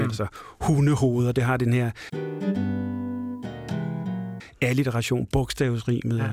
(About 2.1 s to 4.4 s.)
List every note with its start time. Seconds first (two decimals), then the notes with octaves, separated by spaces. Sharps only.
2.12 D#3 D4 F#4 G4 B4
2.40 F#3 G3 D4 D#4 G#4 D5
2.55 G2 B3 C#4
3.43 D2 A#2 D3 F#4 A#4 D#5
3.71 C3 E3 G#3
4.06 A#2 F#3